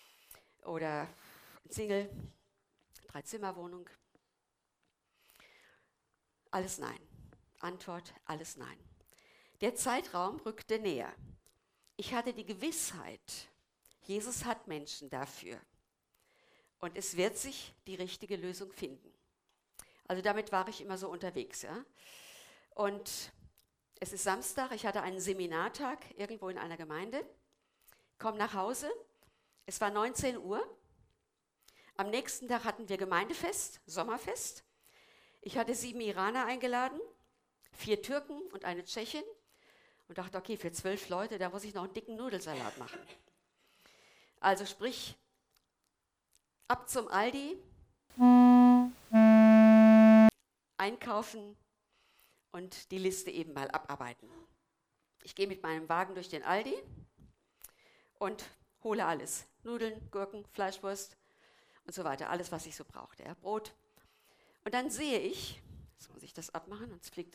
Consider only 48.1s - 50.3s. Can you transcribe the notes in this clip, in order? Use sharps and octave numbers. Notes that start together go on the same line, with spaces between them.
B3
A3